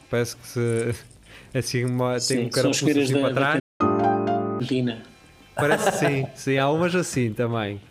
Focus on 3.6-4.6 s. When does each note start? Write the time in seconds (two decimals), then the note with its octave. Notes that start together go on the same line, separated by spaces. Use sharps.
3.80 A2 G3 D4 F4 D#6
3.99 F5
4.04 G5
4.27 F5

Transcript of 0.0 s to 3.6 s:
Parece que se assim uma, tem Sim, um carapuço assim da, para da trás.